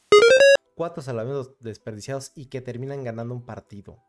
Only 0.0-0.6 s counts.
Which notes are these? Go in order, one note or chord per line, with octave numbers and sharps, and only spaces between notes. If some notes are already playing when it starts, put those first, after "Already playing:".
G#4
A#4
C5
C#5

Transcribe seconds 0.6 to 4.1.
Cuatro salvamentos desperdiciados y que terminan ganando un partido.